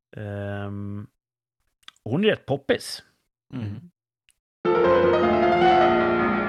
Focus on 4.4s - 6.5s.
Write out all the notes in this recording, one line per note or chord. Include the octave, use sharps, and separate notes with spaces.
F3 A4
A#4
F#2 C5
B4
F3 A#4
D#5
D2 F5
E5
F3 F5
F5
F3 F#5
E5
A#1 D#5
A#1
G#1